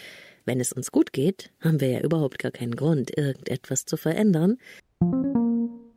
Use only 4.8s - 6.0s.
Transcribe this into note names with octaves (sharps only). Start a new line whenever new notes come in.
F3
C4
C#4
A#3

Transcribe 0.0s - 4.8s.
Wenn es uns gut geht, haben wir ja überhaupt gar keinen Grund, irgendetwas zu verändern.